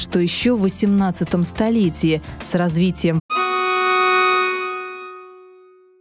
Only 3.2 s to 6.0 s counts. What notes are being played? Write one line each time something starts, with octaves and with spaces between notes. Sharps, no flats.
F#4 D#6